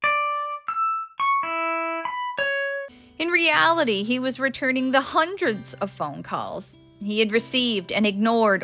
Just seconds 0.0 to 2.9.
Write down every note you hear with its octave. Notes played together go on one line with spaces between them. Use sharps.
D5
E6
C#6
E4
B5
C#5